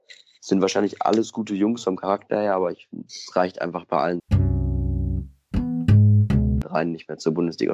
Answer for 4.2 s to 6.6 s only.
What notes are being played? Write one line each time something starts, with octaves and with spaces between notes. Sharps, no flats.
C2 F#2
E3 B3
G#2
C#2 B2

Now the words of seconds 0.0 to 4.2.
sind wahrscheinlich alles gute Jungs vom Charakter her, aber ich, es reicht einfach bei allen